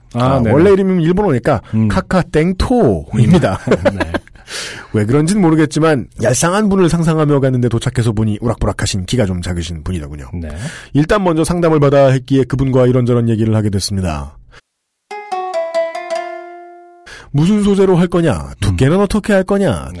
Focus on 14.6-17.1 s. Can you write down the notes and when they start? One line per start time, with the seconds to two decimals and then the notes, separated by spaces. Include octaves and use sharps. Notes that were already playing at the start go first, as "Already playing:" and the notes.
15.11 G#4
15.32 F#4
15.54 E4
15.74 E4
15.95 F4
16.10 E4
16.15 F4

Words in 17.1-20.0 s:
무슨 소재로 할 거냐, 두께는 어떻게 할 거냐 네.